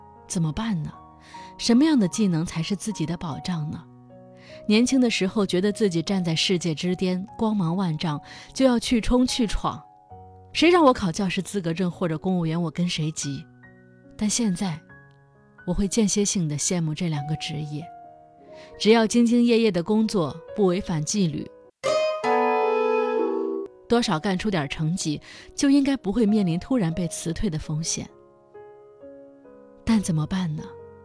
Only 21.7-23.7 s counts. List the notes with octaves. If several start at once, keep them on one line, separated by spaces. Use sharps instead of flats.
C5 D5 D#5
B3 A4 B4 D5 F#5 G#5 A#5
G#4
E4 G4 A#4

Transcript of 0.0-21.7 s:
怎么办呢？什么样的技能才是自己的保障呢？年轻的时候觉得自己站在世界之巅，光芒万丈，就要去冲去闯。谁让我考教师资格证或者公务员，我跟谁急？但现在，我会间歇性的羡慕这两个职业，只要兢兢业业的工作，不违反纪律，